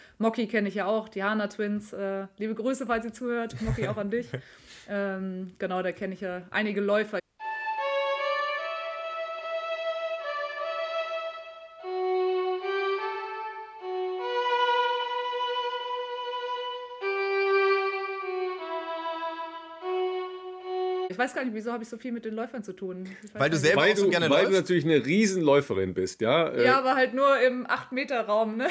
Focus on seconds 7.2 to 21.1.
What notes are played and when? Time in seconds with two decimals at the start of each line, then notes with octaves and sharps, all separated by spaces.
7.41 A5
7.81 C#5
8.21 D5
8.61 E5
9.01 E5
9.41 E5
10.21 D5
10.61 E5
11.81 F#4
12.62 G4
13.01 A4
13.81 F#4
14.21 B4
15.02 B4
15.82 B4
17.02 G4
18.22 F#4
18.61 E4
19.82 F#4
20.62 F#4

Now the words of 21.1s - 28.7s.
Ich weiß gar nicht, wieso habe ich so viel mit den Läufern zu tun. Weil du selber weil auch so gerne Weil läufst? du natürlich eine Riesenläuferin bist, ja. Äh, ja, aber halt nur im 8-Meter-Raum, ne?